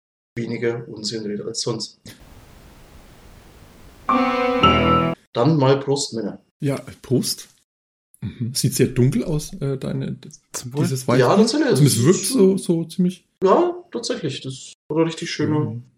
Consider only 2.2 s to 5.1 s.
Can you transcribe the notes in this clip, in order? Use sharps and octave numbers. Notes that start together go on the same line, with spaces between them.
B3 C4 D6
E1 E3 E6 F7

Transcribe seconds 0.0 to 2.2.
weniger Unsinn rede als sonst.